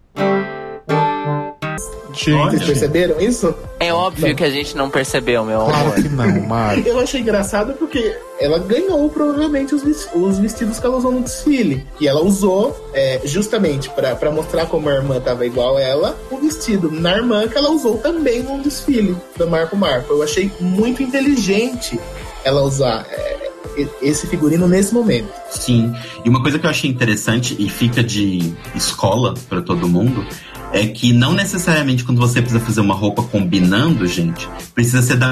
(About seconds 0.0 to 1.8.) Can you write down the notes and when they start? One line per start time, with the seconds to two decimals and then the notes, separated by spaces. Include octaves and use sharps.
0.16 D3 G3 A3 C4 G4
0.88 D#3 G3 D4 A4
1.25 D3
1.62 D#3 G3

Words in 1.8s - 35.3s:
Vocês Gente, perceberam isso? É óbvio que a gente não percebeu, meu claro amor. que não, Mário. Eu achei engraçado porque ela ganhou provavelmente os, ves- os vestidos que ela usou no desfile. E ela usou, é, justamente pra pra mostrar como a irmã tava igual a ela, o vestido na irmã que ela usou também num desfile do Marco Marco. Eu achei muito inteligente ela usar é, e- esse figurino nesse momento. Sim. E uma coisa que eu achei interessante e fica de escola pra todo mundo é que não necessariamente quando você precisa fazer uma roupa combinando, gente, precisa ser da